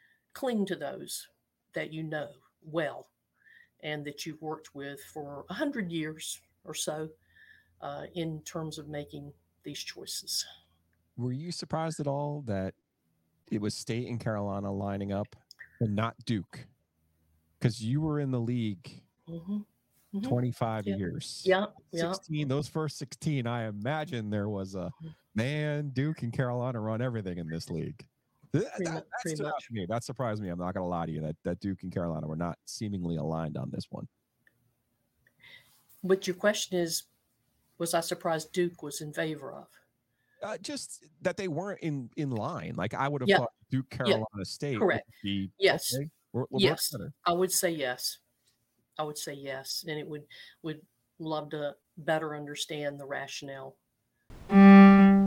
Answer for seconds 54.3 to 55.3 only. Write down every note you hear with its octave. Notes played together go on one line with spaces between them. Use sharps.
G3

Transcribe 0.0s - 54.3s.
cling to those that you know well and that you've worked with for a hundred years or so uh, in terms of making these choices. Were you surprised at all that it was State and Carolina lining up and not Duke? Because you were in the league hmm Mhm. 25 Yeah. years. Yeah, yeah. 16, those first 16, I imagine there was a man, Duke and Carolina run everything in this league. That, that, mu- that pretty stood out much. to me. That surprised me. I'm not going to lie to you that, that Duke and Carolina were not seemingly aligned on this one. But your question is, was I surprised Duke was in favor of? Uh, just that they weren't in in line. Like I would have Yeah. thought Duke Carolina State Correct. would be Yes. okay, Yes. I would say yes. I would say yes, and it would would love to better understand the rationale.